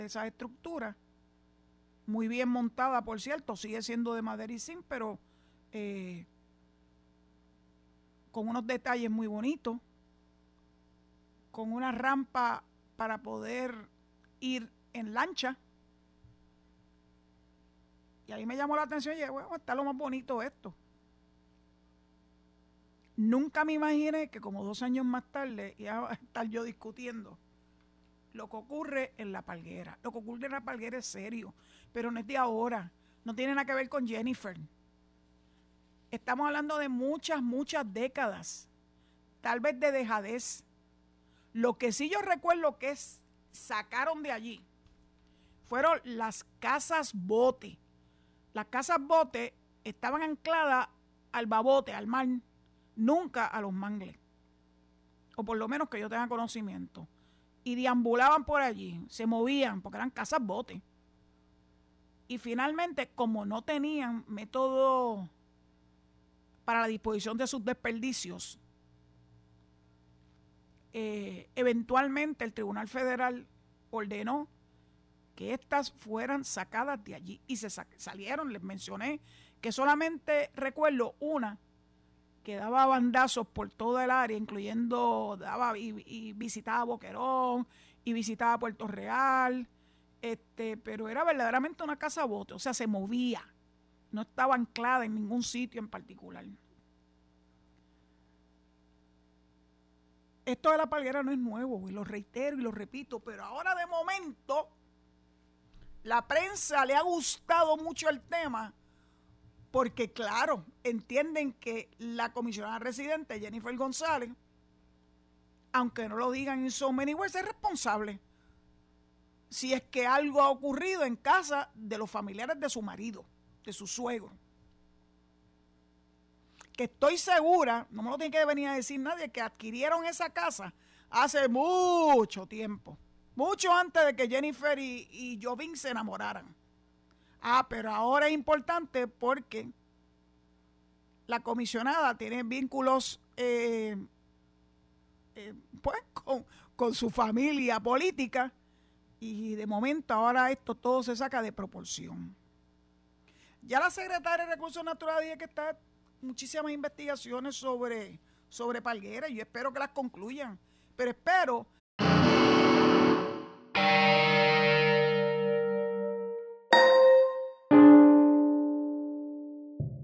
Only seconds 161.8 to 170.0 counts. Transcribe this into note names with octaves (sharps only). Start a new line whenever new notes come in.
F2 D3 G#3
B3 D4 E4 F#4 A4
G3 A#4 D5 G5 E6
C5 A#5
D4 G#4 C5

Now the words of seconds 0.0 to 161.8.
de esas estructuras, muy bien montada, por cierto, sigue siendo de madera y zinc, pero eh, con unos detalles muy bonitos con una rampa para poder ir en lancha. Y ahí me llamó la atención y dije, bueno, está lo más bonito esto. Nunca me imaginé que como dos años más tarde iba a estar yo discutiendo lo que ocurre en la palguera. Lo que ocurre en la palguera es serio, pero no es de ahora. No tiene nada que ver con Jennifer. Estamos hablando de muchas, muchas décadas, tal vez de dejadez, lo que sí yo recuerdo que es, sacaron de allí fueron las casas bote. Las casas bote estaban ancladas al babote, al mar, nunca a los mangles. O por lo menos que yo tenga conocimiento. Y deambulaban por allí, se movían, porque eran casas bote. Y finalmente, como no tenían método para la disposición de sus desperdicios, eh, eventualmente el Tribunal Federal ordenó que éstas fueran sacadas de allí y se salieron. Les mencioné que solamente recuerdo una que daba bandazos por toda el área, incluyendo daba y, visitaba Boquerón y visitaba Puerto Real, este, pero era verdaderamente una casa bote, o sea, se movía, no estaba anclada en ningún sitio en particular. Esto de la palguera no es nuevo, y lo reitero y lo repito, pero ahora de momento la prensa le ha gustado mucho el tema porque, claro, entienden que la comisionada residente Jennifer González, aunque no lo digan en so many words, es responsable si es que algo ha ocurrido en casa de los familiares de su marido, de su suegro que estoy segura, no me lo tiene que venir a decir nadie, que adquirieron esa casa hace mucho tiempo. Mucho antes de que Jennifer y, y Jovin se enamoraran. Ah, pero ahora es importante porque la comisionada tiene vínculos eh, eh, pues con, su familia política y de momento ahora esto todo se saca de proporción. Ya la secretaria de Recursos Naturales dice que está muchísimas investigaciones sobre, sobre Palguera y yo espero que las concluyan. Pero espero